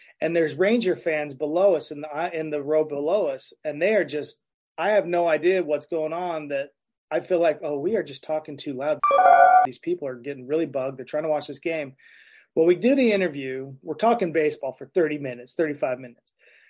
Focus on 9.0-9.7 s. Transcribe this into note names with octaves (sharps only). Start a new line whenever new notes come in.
D6
C#5
F#5
F5
F#5